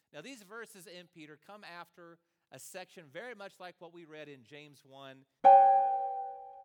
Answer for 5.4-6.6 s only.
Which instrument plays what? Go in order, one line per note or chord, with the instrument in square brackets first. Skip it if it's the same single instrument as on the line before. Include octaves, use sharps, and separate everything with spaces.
[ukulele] B4 C#5 G5 G#5